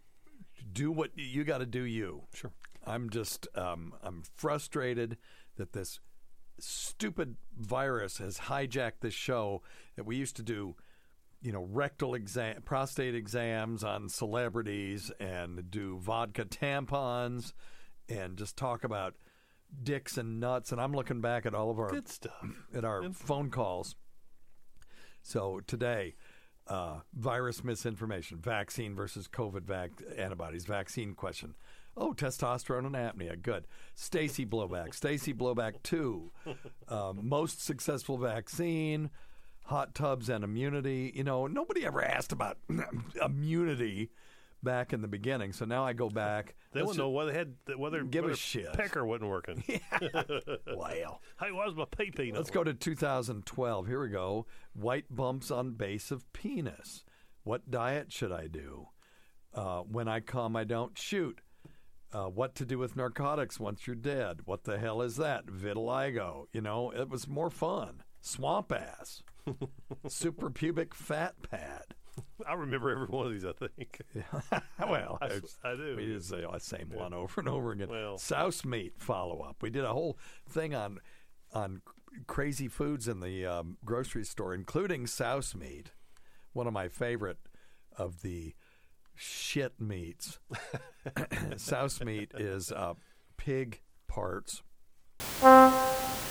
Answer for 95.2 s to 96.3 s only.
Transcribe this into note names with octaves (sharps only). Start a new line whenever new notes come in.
C4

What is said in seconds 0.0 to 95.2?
Do what you got to do. You Sure. I'm just um, I'm frustrated that this stupid virus has hijacked this show that we used to do, you know, rectal exam, prostate exams on celebrities and do vodka tampons and just talk about dicks and nuts. And I'm looking back at all of our Good stuff. at our phone calls. So today, uh, virus misinformation, vaccine versus COVID vac- antibodies, vaccine question. Oh, testosterone and apnea. Good. Stacy blowback. Stacy blowback two. Um, most successful vaccine. Hot tubs and immunity. You know, nobody ever asked about immunity back in the beginning. So now I go back. They wouldn't know whether they had whether Give a shit. Pecker wasn't working. ju- Well, Hey, why's my pee pee? Let's go to 2012. Here we go. White bumps on base of penis. What diet should I do? Uh, when I come, I don't shoot. Uh, what to do with narcotics once you're dead? What the hell is that? Vitiligo. You know, it was more fun. Swamp ass. Super pubic fat pad. I remember every one of these. I think. well, I, I do. we did say the same one over and over again. Well- Souse meat follow up. We did a whole thing on on crazy foods in the um, grocery store, including souse meat. One of my favorite of the shit meats. souse meat is uh, pig parts